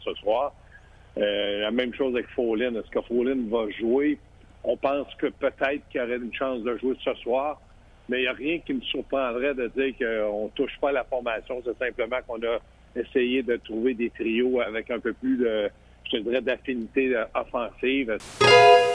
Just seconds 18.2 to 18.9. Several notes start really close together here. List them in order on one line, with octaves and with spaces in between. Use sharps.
G#4 G#5 F5 B4